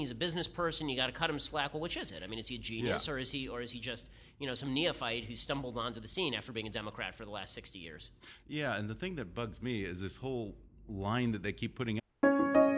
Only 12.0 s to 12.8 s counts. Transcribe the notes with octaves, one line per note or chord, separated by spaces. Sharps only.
C#4 C#5
C#4
C#4 D#5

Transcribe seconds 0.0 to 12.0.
He's a business person. You got to cut him slack. Well, which is it? I mean, is he a genius Yeah. or is he or is he just you know some neophyte who stumbled onto the scene after being a Democrat for the last sixty years? Yeah, and the thing that bugs me is this whole line that they keep putting